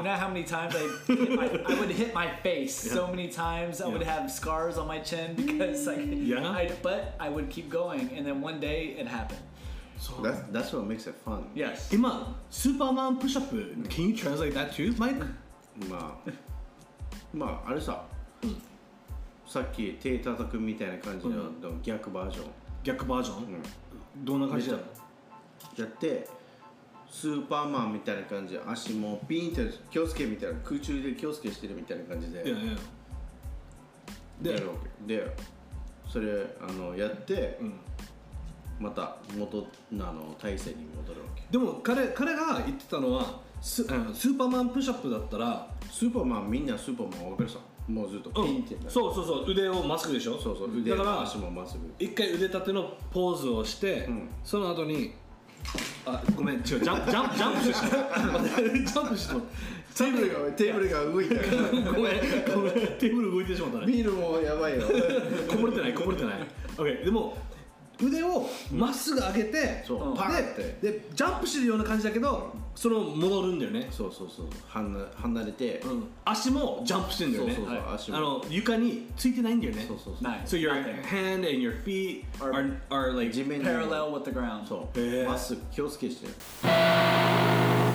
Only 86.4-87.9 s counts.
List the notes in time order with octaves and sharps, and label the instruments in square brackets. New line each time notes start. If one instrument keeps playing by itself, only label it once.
[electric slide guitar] B2 F3 E5